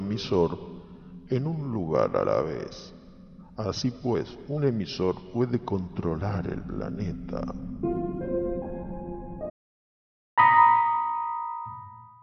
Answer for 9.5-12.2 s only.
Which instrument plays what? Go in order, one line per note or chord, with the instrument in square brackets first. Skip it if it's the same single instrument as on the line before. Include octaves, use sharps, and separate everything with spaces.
[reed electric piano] A#5 B5 D#6